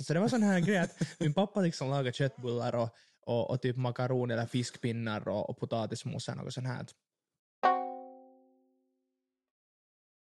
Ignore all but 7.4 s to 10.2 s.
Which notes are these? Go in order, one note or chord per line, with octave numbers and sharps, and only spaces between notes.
C4 F#4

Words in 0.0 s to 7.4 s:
Så det var sån här grej att min pappa liksom lagade köttbullar och, och, och typ makaron eller fiskpinnar och, och potatismos och något sånt här.